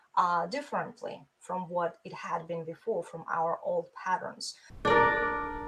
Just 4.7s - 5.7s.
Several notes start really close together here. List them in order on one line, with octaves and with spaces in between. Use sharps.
D4 D5 A#4